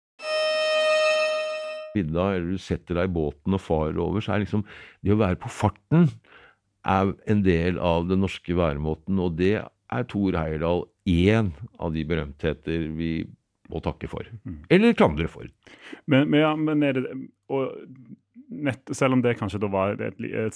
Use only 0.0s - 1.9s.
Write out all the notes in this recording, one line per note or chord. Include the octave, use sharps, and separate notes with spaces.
D#5 E6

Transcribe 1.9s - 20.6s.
vidda, eller du setter deg i båten og farer over, så er liksom det å være på farten er en del av den norske væremåten. Og det er Thor Heyerdahl én av de berømtheter vi må takke for. Eller klandre for. Men, men, ja, men er det og nett, Selv om det kanskje da var et, et